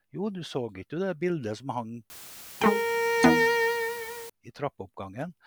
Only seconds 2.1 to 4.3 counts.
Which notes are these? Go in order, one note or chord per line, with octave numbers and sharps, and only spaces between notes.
G#3 A3 A#4 G5
E2 B3 C7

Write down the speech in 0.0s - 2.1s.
Jo, du så ikke det bildet som hang